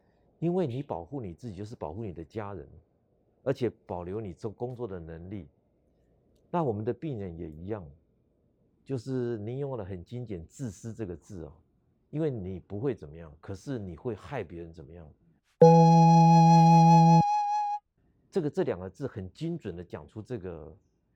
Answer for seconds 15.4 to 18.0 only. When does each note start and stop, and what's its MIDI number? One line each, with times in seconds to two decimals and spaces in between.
15.62 17.20 52
15.62 17.75 80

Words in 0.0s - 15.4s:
因为你保护你自己，就是保护你的家人，而且保留你做工作的能力。那我们的病人也一样，就是您用了很精简“自私”这个字哦，因为你不会怎么样，可是你会害别人怎么样？